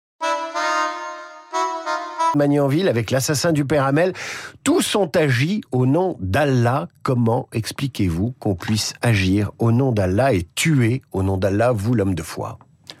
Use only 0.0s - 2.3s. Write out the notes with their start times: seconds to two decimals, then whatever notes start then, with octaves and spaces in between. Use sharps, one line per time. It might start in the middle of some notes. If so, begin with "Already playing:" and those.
0.22 D4 E4
0.55 D#4 F4
1.53 E4 F#4
1.85 D#4 F4
2.19 E4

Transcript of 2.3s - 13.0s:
Magnanville, avec l'assassin du père Hamel. Tous ont agi au nom d'Allah. Comment expliquez-vous qu'on puisse agir au nom d'Allah et tuer au nom d'Allah, vous l'homme de foi?